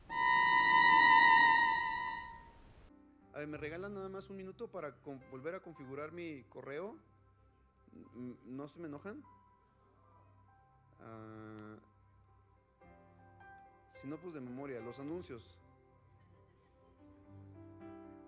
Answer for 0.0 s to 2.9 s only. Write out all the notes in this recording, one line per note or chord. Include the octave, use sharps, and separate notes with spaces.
A#5 B5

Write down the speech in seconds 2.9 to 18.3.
A ver, ¿me regalan nada más un minuto para volver a configurar mi correo? ¿No se me enojan? Ah, si no, pues de memoria, los anuncios.